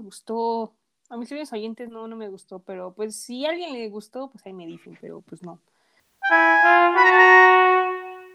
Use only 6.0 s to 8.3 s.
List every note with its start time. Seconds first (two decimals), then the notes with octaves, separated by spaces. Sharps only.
6.24 G5
6.31 E4 G#5
6.64 F4
6.96 F#4 B5
7.04 A#5
7.11 A5
7.18 A#5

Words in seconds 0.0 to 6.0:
gustó. A mis queridos oyentes no, no me gustó, pero pues si a alguien le gustó, pues ahí me dicen, pero pues no.